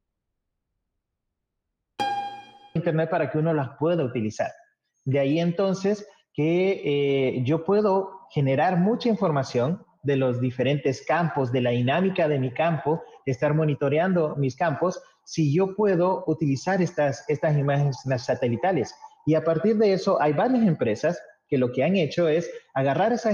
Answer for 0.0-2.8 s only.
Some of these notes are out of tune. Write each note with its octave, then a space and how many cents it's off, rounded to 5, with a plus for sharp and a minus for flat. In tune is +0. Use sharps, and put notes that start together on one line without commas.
G5 +45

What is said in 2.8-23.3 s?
Internet para que uno las pueda utilizar. De ahí entonces que eh, yo puedo generar mucha información de los diferentes campos, de la dinámica de mi campo, estar monitoreando mis campos, si yo puedo utilizar estas, estas imágenes satelitales. Y a partir de eso hay varias empresas que lo que han hecho es agarrar esas